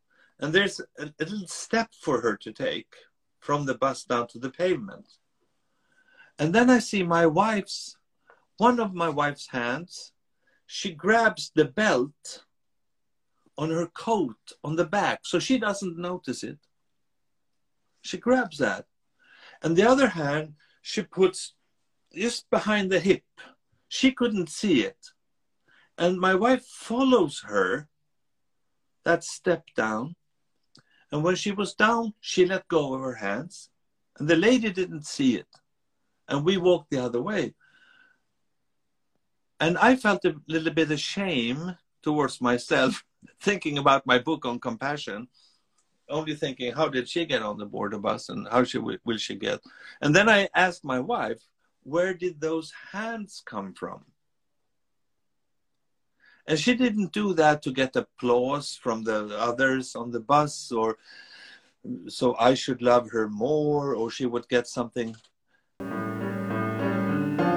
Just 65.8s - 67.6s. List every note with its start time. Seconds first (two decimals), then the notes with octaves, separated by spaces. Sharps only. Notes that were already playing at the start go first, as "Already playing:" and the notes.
Already playing: A2 G3 C#4
65.91 A2
66.21 G3 C#4
66.50 A2
66.79 G3 C#4
67.09 D3
67.38 F3 C#4 F4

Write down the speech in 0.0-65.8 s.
and there's a, a little step for her to take from the bus down to the pavement. And then I see my wife's, one of my wife's hands, she grabs the belt on her coat on the back so she doesn't notice it. She grabs that. And the other hand, she puts just behind the hip. She couldn't see it. And my wife follows her that step down. And when she was down, she let go of her hands. And the lady didn't see it. And we walked the other way. And I felt a little bit of shame towards myself, thinking about my book on compassion, only thinking, how did she get on the board of bus and how she, will she get? And then I asked my wife, where did those hands come from? And she didn't do that to get applause from the others on the bus or so I should love her more or she would get something.